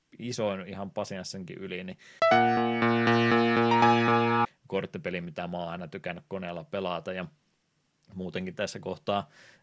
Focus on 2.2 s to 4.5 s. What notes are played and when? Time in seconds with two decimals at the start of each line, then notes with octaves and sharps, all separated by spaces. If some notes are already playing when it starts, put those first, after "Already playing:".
2.22 E5
2.31 A#2 F#5
2.57 A#2
2.82 A#2
3.07 A#2
3.31 A#2
3.56 A#2
3.71 A#5
3.82 A#2 G#5
4.08 A#2